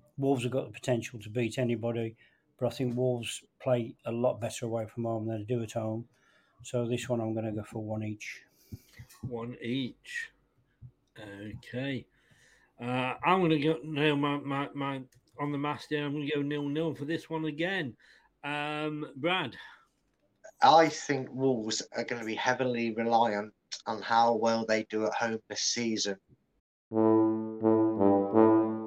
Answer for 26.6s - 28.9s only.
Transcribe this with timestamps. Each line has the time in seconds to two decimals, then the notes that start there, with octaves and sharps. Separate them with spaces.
26.93 A2
27.62 A2
27.98 G2
28.33 A2